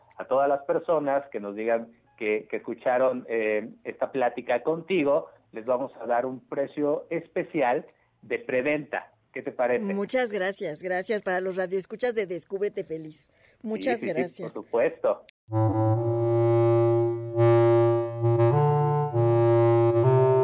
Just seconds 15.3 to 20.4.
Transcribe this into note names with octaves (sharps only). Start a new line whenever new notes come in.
A2
G2
A2
A#2
A#2
A#2
A#2
D3
A#2
A#2
C3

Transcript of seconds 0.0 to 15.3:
A todas las personas que nos digan que, que escucharon eh, esta plática contigo, les vamos a dar un precio especial de preventa. ¿Qué te parece? Muchas gracias, gracias para los radioescuchas de Descúbrete Feliz. Muchas Sí, sí, sí, gracias. por supuesto.